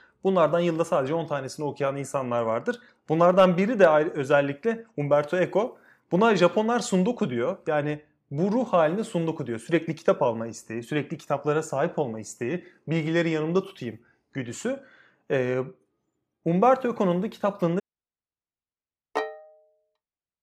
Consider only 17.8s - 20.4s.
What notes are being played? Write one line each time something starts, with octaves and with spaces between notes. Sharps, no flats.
A4 D#5 G5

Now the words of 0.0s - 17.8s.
bunlardan yılda sadece 10 tanesini okuyan insanlar vardır. Bunlardan biri de özellikle Umberto Eco Buna Japonlar sundoku diyor. Yani bu ruh halini sundoku diyor. Sürekli kitap alma isteği, sürekli kitaplara sahip olma isteği, bilgileri yanımda tutayım güdüsü. Ee, Umberto Eco'nun da kitaplığında